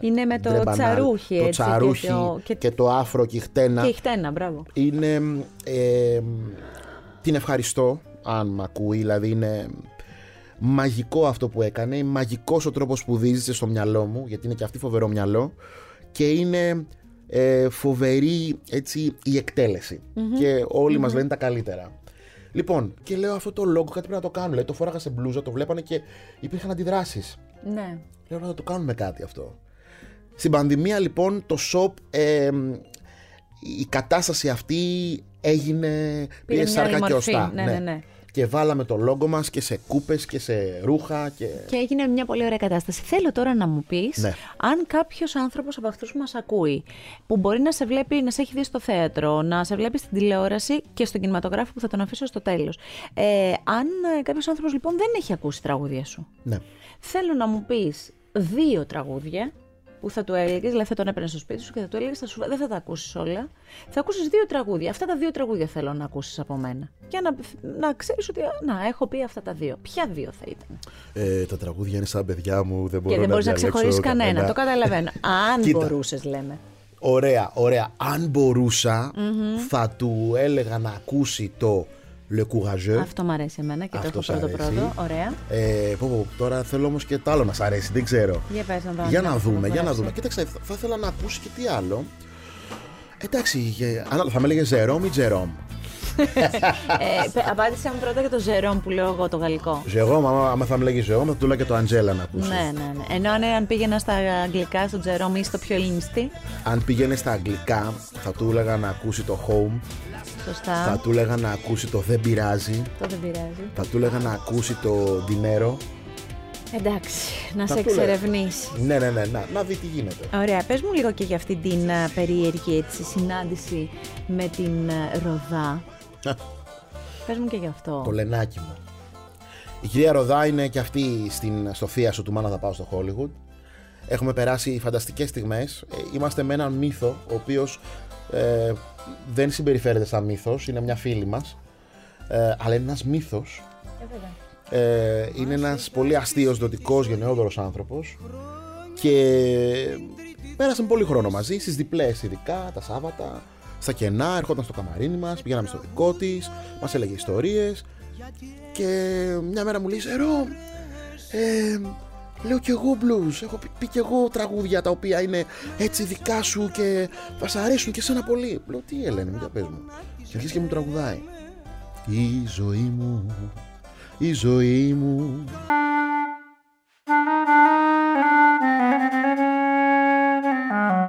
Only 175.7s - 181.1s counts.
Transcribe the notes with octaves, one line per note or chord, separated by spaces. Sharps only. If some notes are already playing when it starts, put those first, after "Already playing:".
Already playing: D4
D4
D#4
D4
D#4
C#4
D4
C4
B3
C#4
C4
C4
C#4
C#4
C#4
C4
G#3
F#3